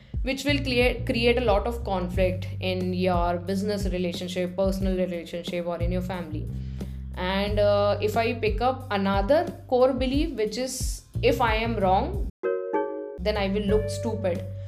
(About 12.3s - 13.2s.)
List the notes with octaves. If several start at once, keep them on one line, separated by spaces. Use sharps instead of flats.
F#4 A#4 C#5
D#4 G#4 C#5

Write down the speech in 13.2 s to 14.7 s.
then i will look stupid.